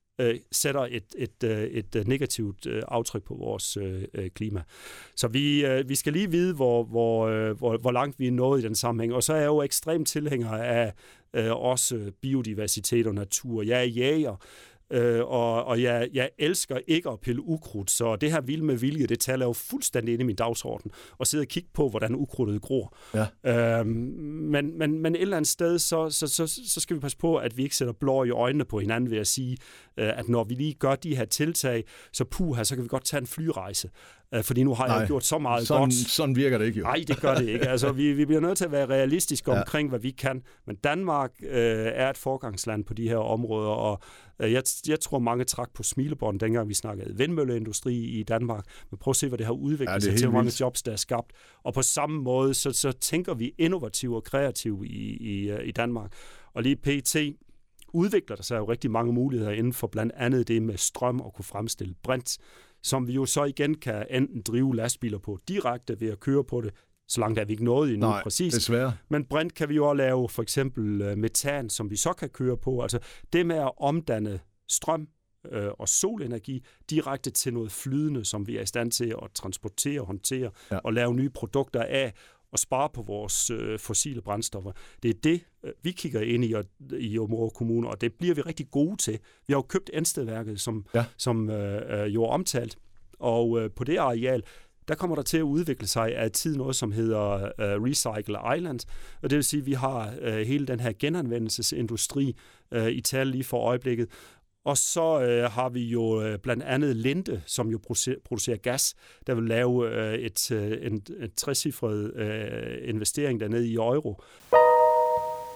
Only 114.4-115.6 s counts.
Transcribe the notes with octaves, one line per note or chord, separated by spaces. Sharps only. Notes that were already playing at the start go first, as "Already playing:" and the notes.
B4 D#5 A#5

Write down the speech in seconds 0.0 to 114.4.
øh, sætter et, et, øh, et, et negativt øh, aftryk på vores øh, øh, klima. Så vi, øh, vi skal lige vide, hvor, hvor, øh, hvor, hvor langt vi er nået i den sammenhæng. Og så er jeg jo ekstremt tilhænger af øh, også biodiversitet og natur. Jeg er jæger, Øh, og og jeg, jeg elsker ikke at pille ukrudt, så det her vild med vilje, det taler jo fuldstændig ind i min dagsorden, og sidde og kigge på, hvordan ukrudtet gror. Ja. Øh, men, men, men et eller andet sted, så, så, så, så skal vi passe på, at vi ikke sætter blå i øjnene på hinanden ved at sige, øh, at når vi lige gør de her tiltag, så puha, så kan vi godt tage en flyrejse. Øh, fordi nu har Nej, jeg gjort så meget sådan, godt. Sådan virker det ikke jo. Nej, det gør det ikke. Altså, vi, vi bliver nødt til at være realistiske ja. omkring, hvad vi kan. Men Danmark øh, er et forgangsland på de her områder, og øh, jeg, jeg tror, mange trak på smilebånd, dengang vi snakkede vindmølleindustri i Danmark. Men prøv at se, hvad det har udviklet ja, sig til, hvor mange jobs, der er skabt. Og på samme måde, så, så tænker vi innovativt og kreativt i, i, øh, i Danmark. Og lige PT udvikler der sig jo rigtig mange muligheder inden for blandt andet det med strøm og kunne fremstille brint som vi jo så igen kan enten drive lastbiler på direkte ved at køre på det, så langt er vi ikke nået endnu Nej, præcis. desværre. Men brint kan vi jo også lave for eksempel øh, metan, som vi så kan køre på. Altså det med at omdanne strøm øh, og solenergi direkte til noget flydende, som vi er i stand til at transportere, håndtere ja. og lave nye produkter af, og spare på vores øh, fossile brændstoffer. Det er det, øh, vi kigger ind i i Område Kommune, og det bliver vi rigtig gode til. Vi har jo købt Enstedværket, som, ja. som øh, øh, jo er omtalt, og øh, på det areal, der kommer der til at udvikle sig af tid noget, som hedder uh, Recycle Island. Og det vil sige, at vi har uh, hele den her genanvendelsesindustri uh, i tal lige for øjeblikket. Og så øh, har vi jo øh, blandt andet Linde, som jo producerer, producerer gas, der vil lave øh, et, øh, en, en trecifret øh, investering dernede i euro,